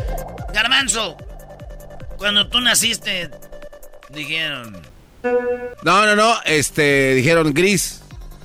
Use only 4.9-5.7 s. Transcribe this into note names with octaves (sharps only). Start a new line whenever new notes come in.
B3